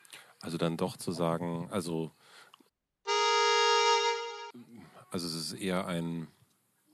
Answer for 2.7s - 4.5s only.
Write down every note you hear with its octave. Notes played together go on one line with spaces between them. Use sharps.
G#4 A#4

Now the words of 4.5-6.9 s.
also es ist eher ein,